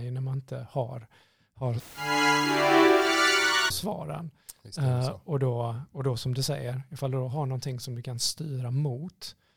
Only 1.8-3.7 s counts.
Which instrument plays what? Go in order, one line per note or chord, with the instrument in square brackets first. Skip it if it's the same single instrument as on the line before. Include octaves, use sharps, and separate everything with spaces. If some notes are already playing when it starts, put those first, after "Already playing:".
[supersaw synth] D3 G#5 B5 F6 C7
E4 F#4 G4 D5
D6 F6 F#6 A6 B6 C#7
A#5 C#6 F#6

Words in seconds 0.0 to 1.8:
ju när man inte har, har Mm.